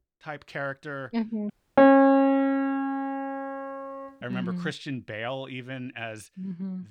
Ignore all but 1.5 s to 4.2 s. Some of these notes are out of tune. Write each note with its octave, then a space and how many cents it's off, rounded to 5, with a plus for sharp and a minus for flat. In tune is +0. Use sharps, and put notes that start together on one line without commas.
C#4 -30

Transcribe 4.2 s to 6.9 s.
I remember Mhm. Christian Bale even as Mhm.